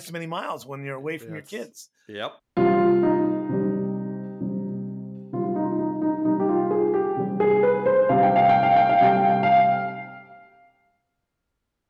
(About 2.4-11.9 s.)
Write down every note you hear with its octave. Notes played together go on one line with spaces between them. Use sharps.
C3 G3 F4
D#4
C3 G3
C3 G3
C3 G3 F4
F4
D#4
D#4
D#4
C3 G3 D#4
G4
F4
G#4
G4
C3 G3
G#4
B4
C5
C3 G3 F5
G5
F5
G5
F5
G5
F5
C3 G3 G5
F5
G5
F5